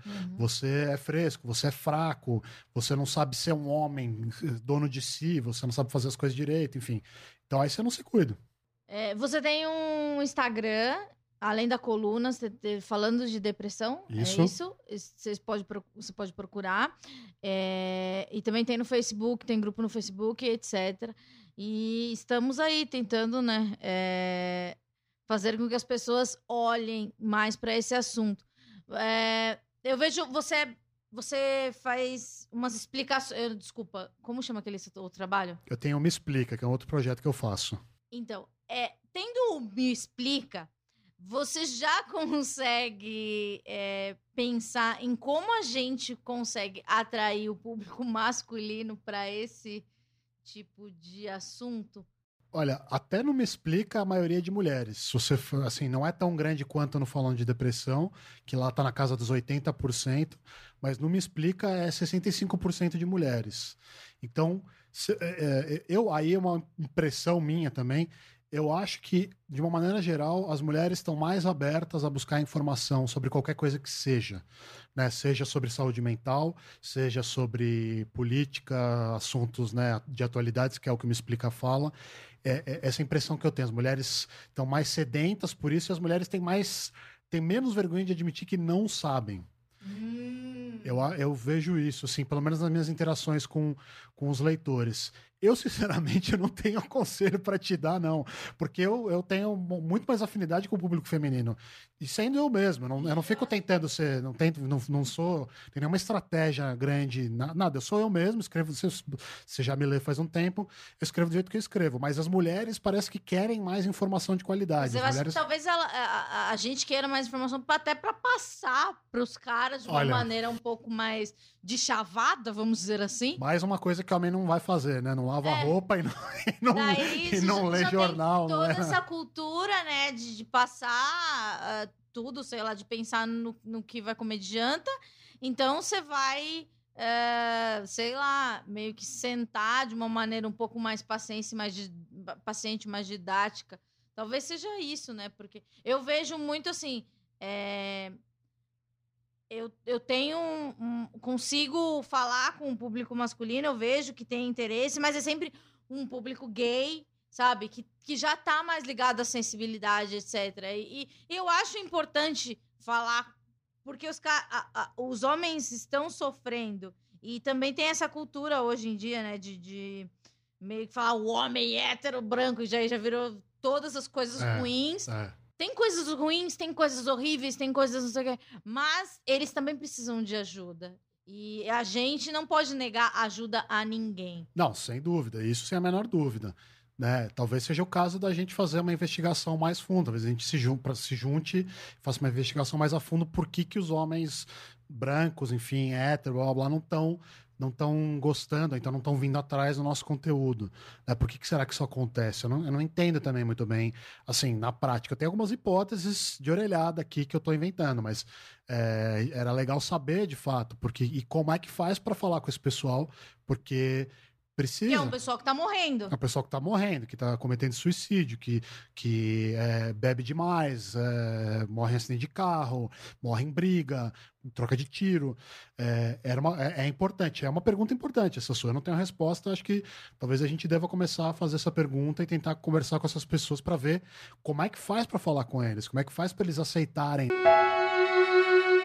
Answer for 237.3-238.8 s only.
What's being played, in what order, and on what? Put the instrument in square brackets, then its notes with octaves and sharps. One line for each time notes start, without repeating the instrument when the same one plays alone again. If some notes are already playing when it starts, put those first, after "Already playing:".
Already playing: [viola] F#4
[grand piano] E5 G#5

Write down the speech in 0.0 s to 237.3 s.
Uhum. Você é fresco, você é fraco, você não sabe ser um homem dono de si, você não sabe fazer as coisas direito, enfim. Então aí você não se cuida. É, você tem um Instagram, além da coluna, você te- falando de depressão. Isso. É isso. Você pode, você pode procurar. É, e também tem no Facebook, tem grupo no Facebook, etc. E estamos aí tentando, né? é, fazer com que as pessoas olhem mais para esse assunto. É, eu vejo você. Você faz umas explicações. eh, Desculpa, como chama aquele outro trabalho? Eu tenho o Me Explica, que é um outro projeto que eu faço. Então, é, tendo o Me Explica, você já consegue é, pensar em como a gente consegue atrair o público masculino para esse tipo de assunto? Olha, até não me explica a maioria de mulheres. Se você assim, não é tão grande quanto no falando de depressão, que lá tá na casa dos 80%, mas não me explica é 65% de mulheres. Então, se- é, é, eu aí é uma impressão minha também. Eu acho que, de uma maneira geral, as mulheres estão mais abertas a buscar informação sobre qualquer coisa que seja, né? Seja sobre saúde mental, seja sobre política, assuntos né, de atualidades, que é o que me explica fala é, é essa impressão que eu tenho. As mulheres estão mais sedentas por isso e as mulheres têm mais têm menos vergonha de admitir que não sabem. Eu, a- eu vejo isso, assim, pelo menos nas minhas interações com, com os leitores. Eu, sinceramente, eu não tenho conselho para te dar, não. Porque eu, eu tenho mu- muito mais afinidade com o público feminino. E sendo eu mesmo, eu não, eu não fico tentando ser, não tento, não, não sou, tem nenhuma estratégia grande, na- nada. Eu sou eu mesmo, escrevo, você, você já me lê faz um tempo, eu escrevo do jeito que eu escrevo. Mas as mulheres parece que querem mais informação de qualidade. Você As acha mulheres... que talvez ela- a, a- gente queira mais informação até para passar para os caras de uma Olha. maneira um pouco mais de chavada, vamos dizer assim? Mais uma coisa que o homem não vai fazer, né? Não lava É. roupa e não, e não, Daí e não lê já tem jornal. não toda é? essa cultura, né, de, de passar ah, tudo, sei lá, de pensar no, no que vai comer de janta. Então você vai, eh, sei lá, meio que sentar de uma maneira um pouco mais paciente, mais di- paciente, mais didática. Talvez seja isso, né? Porque eu vejo muito assim. eh, eu, eu tenho. um- consigo falar com o público masculino, eu vejo que tem interesse, mas é sempre um público gay, sabe? Que, que já tá mais ligado à sensibilidade, etc. E, e eu acho importante falar, porque os, a- a- os homens estão sofrendo. E também tem essa cultura hoje em dia, né? De, de meio que falar o homem hétero branco, já, já virou todas as coisas É. ruins. É. Tem coisas ruins, tem coisas horríveis, tem coisas não sei o quê. Mas eles também precisam de ajuda. E a gente não pode negar ajuda a ninguém. Não, sem dúvida, isso sem a menor dúvida. Né? Talvez seja o caso da gente fazer uma investigação mais funda, talvez a gente se, jun pra, se junte faça uma investigação mais a fundo por que, que os homens brancos, enfim, hétero, blá, blá, não estão não estão gostando, então não estão vindo atrás do nosso conteúdo. Né? Por que, que será que isso acontece? Eu não, eu não entendo também muito bem, assim, na prática. Eu tenho algumas hipóteses de orelhada aqui que eu estou inventando, mas é, era legal saber de fato, porque e como é que faz para falar com esse pessoal, porque precisa. Que é um pessoal que tá morrendo. É o pessoal que tá morrendo, que tá cometendo suicídio, que, que é, bebe demais, é, morre em acidente de carro, morre em briga, em troca de tiro. É, era uma, é, é importante, é uma pergunta importante essa sua. Eu não tenho a resposta, acho que talvez a gente deva começar a fazer essa pergunta e tentar conversar com essas pessoas para ver como é que faz para falar com eles, como é que faz para eles aceitarem,